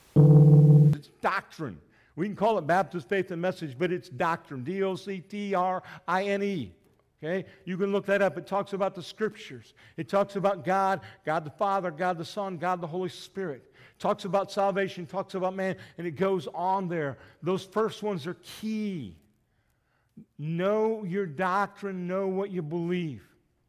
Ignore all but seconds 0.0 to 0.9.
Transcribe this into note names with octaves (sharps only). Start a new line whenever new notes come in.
D3 E3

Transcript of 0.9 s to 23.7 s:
it's doctrine. We can call it Baptist faith and message, but it's doctrine D O C T R I N E. Okay? You can look that up. It talks about the scriptures. It talks about God, God the Father, God the Son, God the Holy Spirit. It talks about salvation, talks about man, and it goes on there. Those first ones are key. Know your doctrine, know what you believe